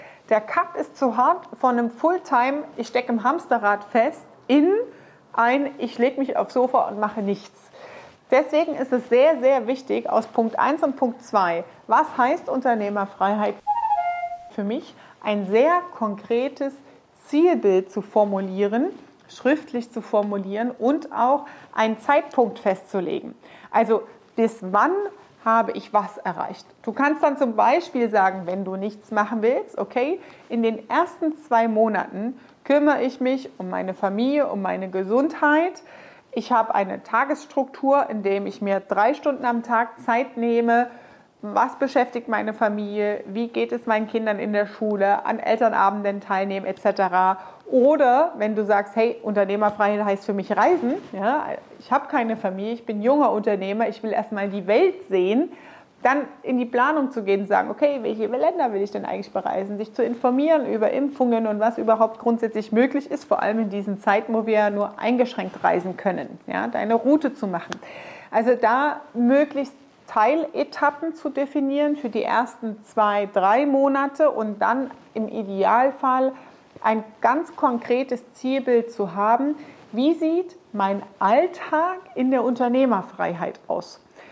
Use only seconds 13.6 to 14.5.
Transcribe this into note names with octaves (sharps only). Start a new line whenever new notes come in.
G#5
A#5
A5
G#5
F5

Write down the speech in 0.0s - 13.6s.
Der Cut ist zu hart von einem Fulltime, ich stecke im Hamsterrad fest, in ein, ich lege mich aufs Sofa und mache nichts. Deswegen ist es sehr, sehr wichtig aus Punkt 1 und Punkt 2, was heißt Unternehmerfreiheit